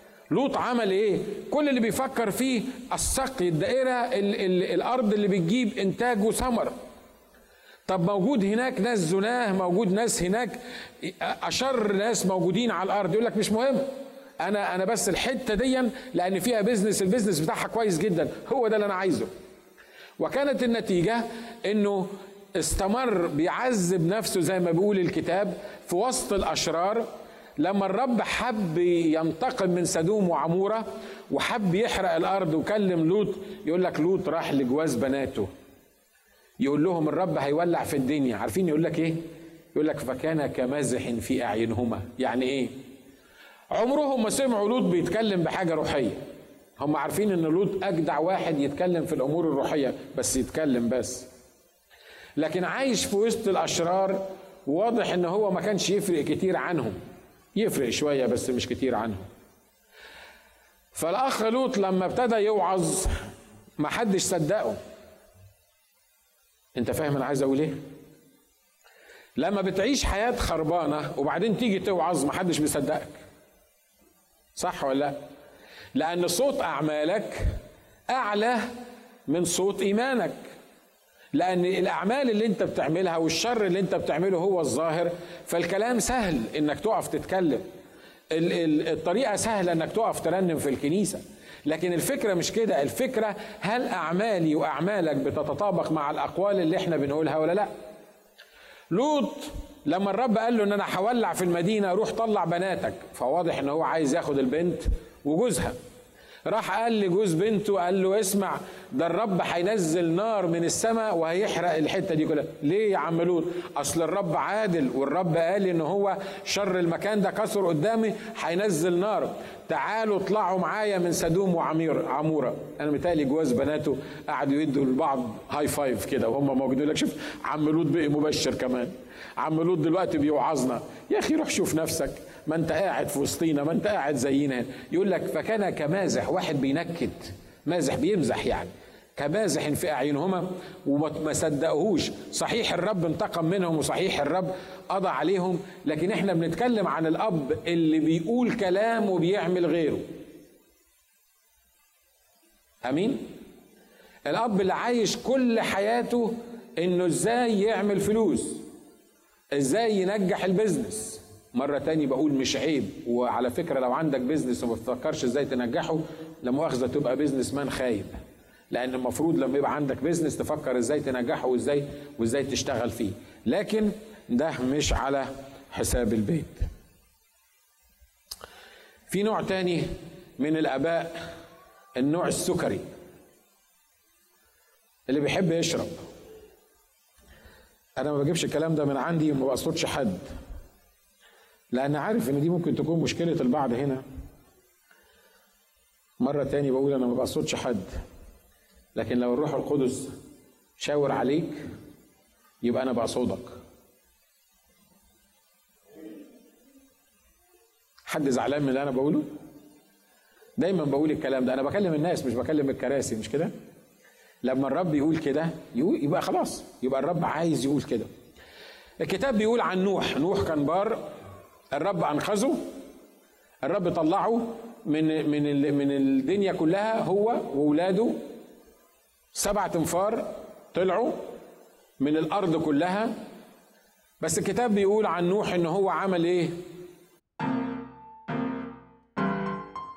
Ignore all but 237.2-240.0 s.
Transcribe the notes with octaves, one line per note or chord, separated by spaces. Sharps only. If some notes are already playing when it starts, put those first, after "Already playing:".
C2 C3 F3 A#3 A5
C2 C3 F3 A#3
G1 G2 E3 G3 C6
C6
C6